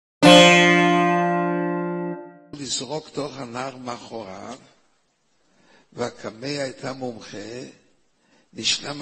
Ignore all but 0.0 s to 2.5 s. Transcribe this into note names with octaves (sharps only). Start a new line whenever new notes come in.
F3 D4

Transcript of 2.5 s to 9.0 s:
לזרוק תוך הנער מאחוריו, והקמי הייתה מומחה, נשלם